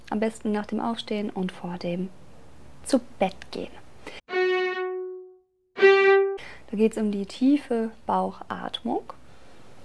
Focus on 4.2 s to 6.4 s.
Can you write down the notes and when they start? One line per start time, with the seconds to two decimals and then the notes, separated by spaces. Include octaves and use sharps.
4.30 F#4
5.79 G4